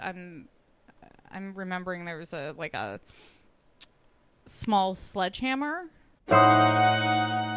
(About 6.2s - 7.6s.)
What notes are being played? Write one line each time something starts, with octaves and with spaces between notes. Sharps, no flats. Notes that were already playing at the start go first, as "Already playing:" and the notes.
A2 D#4 E4 C5 C#5 F#5 D#6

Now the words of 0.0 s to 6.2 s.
I'm I'm remembering there was a like a small sledgehammer,